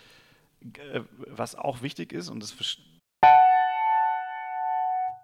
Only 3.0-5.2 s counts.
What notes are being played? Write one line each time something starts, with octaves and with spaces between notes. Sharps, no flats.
F#5 A5